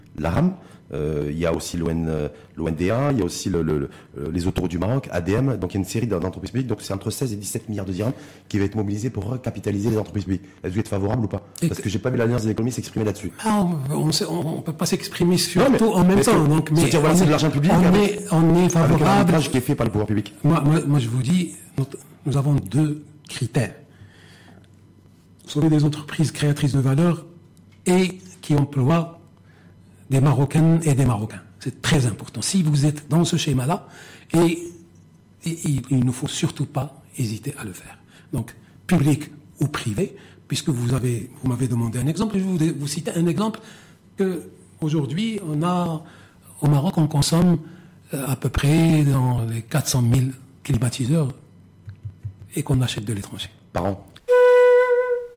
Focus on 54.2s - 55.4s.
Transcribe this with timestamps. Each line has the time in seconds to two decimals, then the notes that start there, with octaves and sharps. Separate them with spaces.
54.29 B4